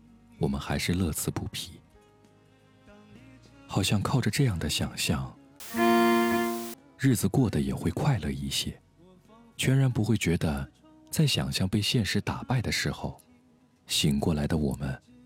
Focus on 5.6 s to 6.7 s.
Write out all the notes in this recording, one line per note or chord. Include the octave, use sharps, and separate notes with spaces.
A#3 F4